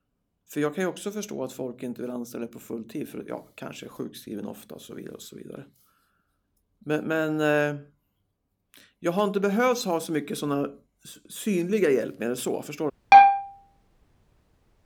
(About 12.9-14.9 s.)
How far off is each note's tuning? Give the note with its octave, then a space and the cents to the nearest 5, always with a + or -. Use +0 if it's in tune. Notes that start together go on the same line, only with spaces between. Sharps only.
G5 +20